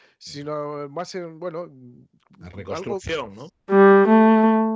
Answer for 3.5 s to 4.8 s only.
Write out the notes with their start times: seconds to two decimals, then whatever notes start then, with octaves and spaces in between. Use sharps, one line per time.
3.71 G3
4.09 A3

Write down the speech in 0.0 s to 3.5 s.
sino más en, bueno... La reconstrucción, ¿no?